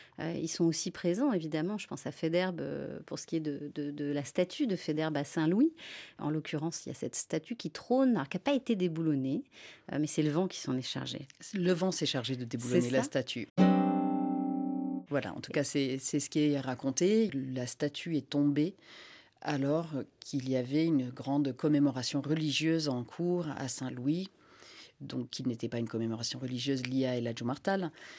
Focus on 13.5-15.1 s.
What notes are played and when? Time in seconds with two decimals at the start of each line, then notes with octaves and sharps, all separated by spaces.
13.57 F#3 G3 C4 D4 B4 D#5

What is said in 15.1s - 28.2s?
Voilà, en tout cas, c'est ce qui est raconté. La statue est tombée alors qu'il y avait une grande commémoration religieuse en cours à Saint-Louis, donc qui n'était pas une commémoration religieuse liée à El Martal,